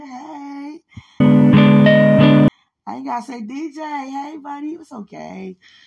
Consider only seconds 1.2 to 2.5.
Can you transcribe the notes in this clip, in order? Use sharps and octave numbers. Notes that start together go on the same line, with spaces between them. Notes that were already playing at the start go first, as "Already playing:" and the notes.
Already playing: D3 G#3 B3 D4
D3 G#3 B3 D4
D#5
D3 G#3 B3 D4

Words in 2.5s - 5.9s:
I ain't gotta say DJ. Hey, buddy. It was okay.